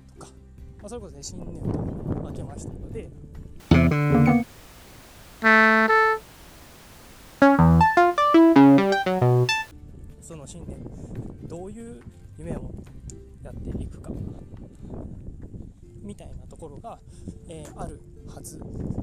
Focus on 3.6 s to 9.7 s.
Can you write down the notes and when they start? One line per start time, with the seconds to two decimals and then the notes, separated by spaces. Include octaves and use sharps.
3.71 E2 C3
3.91 D3
4.10 E2 C#3 A#3
4.26 A#3 B3 C#7
5.44 A3
5.88 A4
7.42 C#4
7.59 E2
7.81 A5
7.97 F4
8.18 D5
8.34 E4
8.56 C#3
8.78 G3
8.92 G5
9.06 F#3
9.21 B2
9.49 A5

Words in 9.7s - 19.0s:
その新年どういう夢を持ってやっていくか。みたいなところが、えー、あるはず